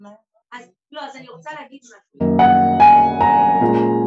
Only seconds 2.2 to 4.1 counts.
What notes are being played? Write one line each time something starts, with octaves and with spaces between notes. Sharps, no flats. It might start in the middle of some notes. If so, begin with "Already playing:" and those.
Already playing: F#2 D#3 A#3
F#5
G#5
A#5
A#2 G#3 C#4